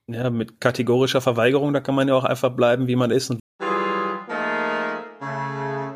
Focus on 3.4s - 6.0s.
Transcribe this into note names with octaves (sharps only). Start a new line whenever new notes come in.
E3 F#3 G3 F4 G#4
F3 A3 A#3 D#4 G#4 A#4
C#3 A3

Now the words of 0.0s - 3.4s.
Ja, mit kategorischer Verweigerung, da kann man ja auch einfach bleiben, wie man ist und